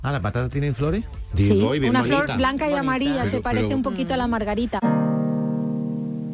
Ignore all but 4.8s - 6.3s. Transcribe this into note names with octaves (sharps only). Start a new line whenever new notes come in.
C3 D#3 G3 A#3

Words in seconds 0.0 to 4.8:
Ah, ¿la patata tiene flores? Digo, Sí, y bien una bonita. flor blanca y Bonita. amarilla, se parece pero- un poquito a la margarita.